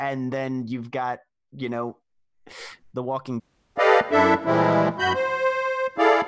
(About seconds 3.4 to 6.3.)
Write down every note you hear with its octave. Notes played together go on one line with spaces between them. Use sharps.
G4 A4 B4 D5 D#5 F5
F#2 D4 E4 A4 E5
A#2 E3 F3 G3 G#3 E4
F#2 F#4 B5 G6
C5
E4 G#4 A4 D5 F5